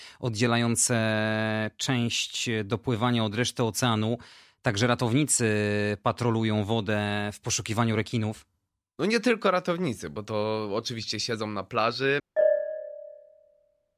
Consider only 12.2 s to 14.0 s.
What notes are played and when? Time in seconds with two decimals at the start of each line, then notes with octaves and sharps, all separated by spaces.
12.36 C5 D5 D#5